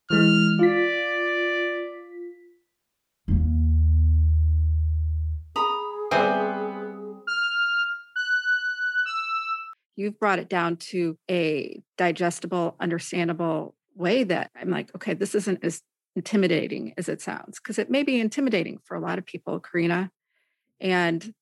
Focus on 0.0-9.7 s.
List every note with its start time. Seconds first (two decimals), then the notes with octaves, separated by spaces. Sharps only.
0.10 E3 G#3 F6
0.59 F4 D5 B6
3.28 D#2 A#3
5.56 G#4 A#5 B5 D#6
6.11 G3 B3 C4 C5 E5 G#5
7.27 F6
8.16 F#6
9.05 E6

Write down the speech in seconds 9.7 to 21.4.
you've brought it down to a digestible, understandable way that I'm like, okay, this isn't as intimidating as it sounds, because it may be intimidating for a lot of people, Corinna. And